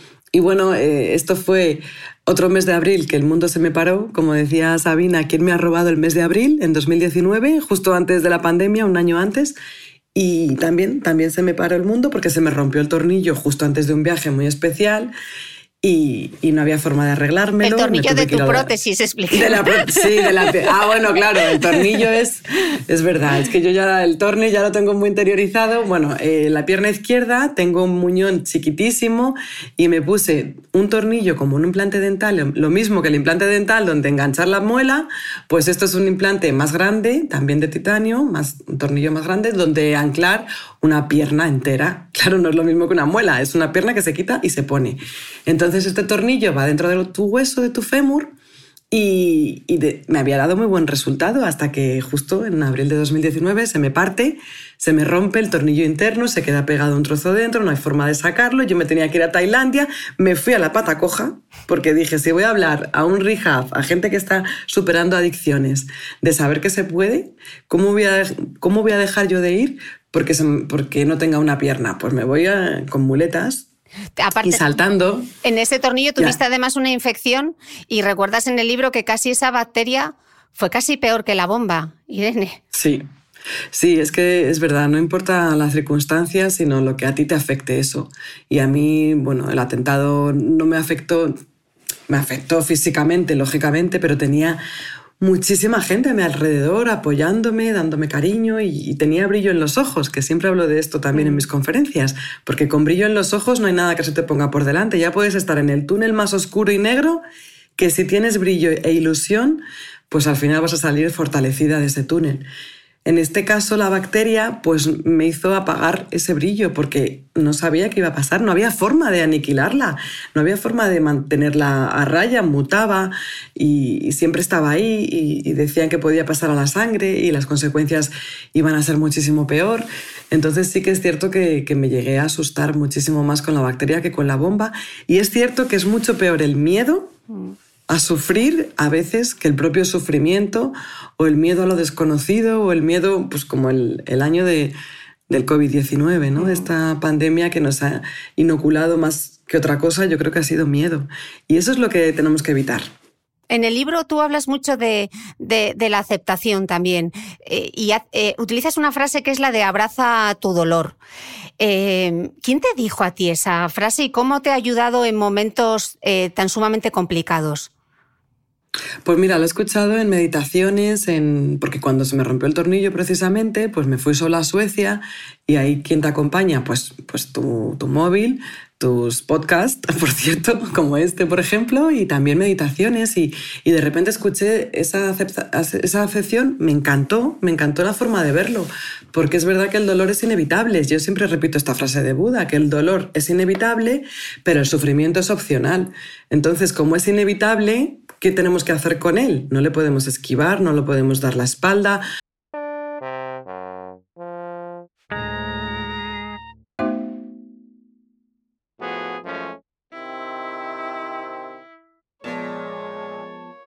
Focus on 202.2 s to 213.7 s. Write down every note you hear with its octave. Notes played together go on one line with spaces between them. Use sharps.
D4
C3
F#2
F3
D2 A2 G#3 A#5
A3 B3 D#4 F#4 C5 E5
A2 F3 B3 F#4 G#4
F#2 F3 G#3 A3 C#4
C3 D#3 C4 E4
A#2 F3 G#3 B3 C#5 A5